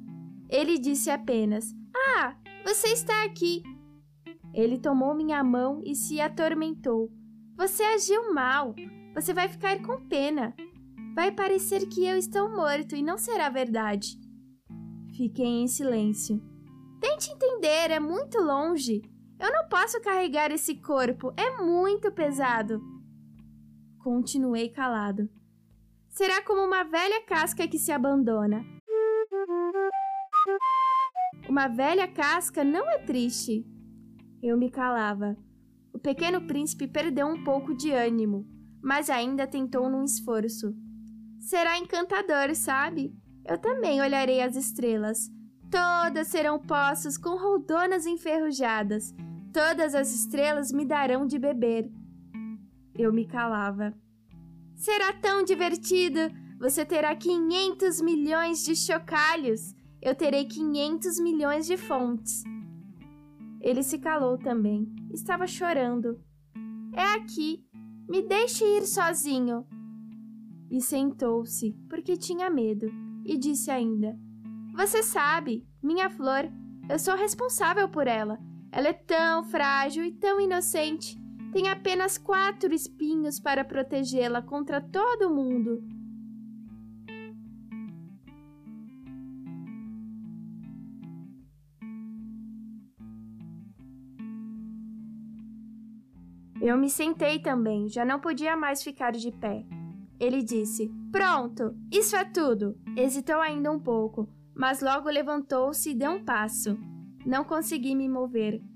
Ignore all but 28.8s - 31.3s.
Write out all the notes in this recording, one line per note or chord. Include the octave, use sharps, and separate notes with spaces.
A4
G4
F4
G4
G5
D#6
G4
C6
F#5